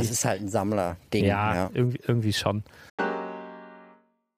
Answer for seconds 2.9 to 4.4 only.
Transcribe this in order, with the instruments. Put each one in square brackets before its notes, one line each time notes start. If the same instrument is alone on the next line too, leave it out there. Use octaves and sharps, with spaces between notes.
[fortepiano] F#3 G#3 A#3 C#4 G4 F#6